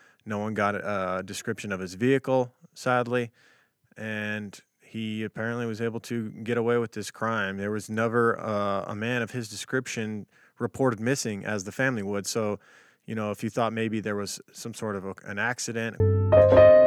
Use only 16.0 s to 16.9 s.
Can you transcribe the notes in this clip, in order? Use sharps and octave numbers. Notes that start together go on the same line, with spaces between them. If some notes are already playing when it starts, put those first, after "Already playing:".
Already playing: G2 A4
D#5
C5
C5
D#5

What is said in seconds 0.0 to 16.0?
No one got a description of his vehicle, sadly. And he apparently was able to get away with this crime. There was never uh, a man of his description reported missing as the family would. So, you know, if you thought maybe there was some sort of a, an accident, a